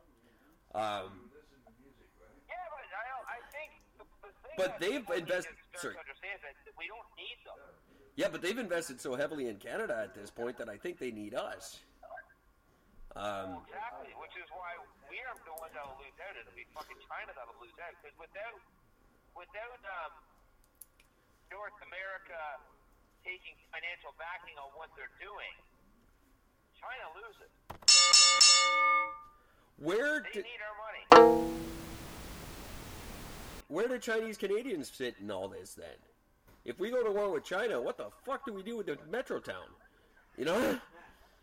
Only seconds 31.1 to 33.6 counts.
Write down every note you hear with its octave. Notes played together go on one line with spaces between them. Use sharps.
E3 A#3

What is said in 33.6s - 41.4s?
where do Chinese Canadians fit in all this then? If we go to war with China, what the fuck do we do with the Metrotown? You know?